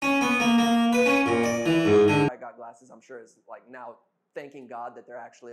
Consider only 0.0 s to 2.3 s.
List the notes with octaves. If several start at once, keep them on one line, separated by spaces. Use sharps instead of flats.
C#4
B3
A#3
A#3
B4
C#4
A#2
D5
E3
G#2
D3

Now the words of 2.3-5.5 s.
I got glasses, I'm sure is like now thanking God that they're actually